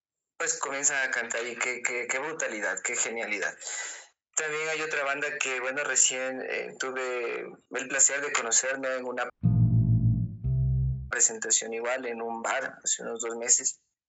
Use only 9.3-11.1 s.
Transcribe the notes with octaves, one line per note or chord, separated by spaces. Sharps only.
A1 G2 A#2 F3
C2